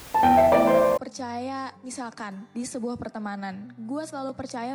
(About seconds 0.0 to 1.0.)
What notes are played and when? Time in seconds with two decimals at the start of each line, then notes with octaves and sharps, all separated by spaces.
0.14 A5
0.22 E2 G5
0.37 E5
0.52 E3 A3 D5
0.67 C5
0.82 C5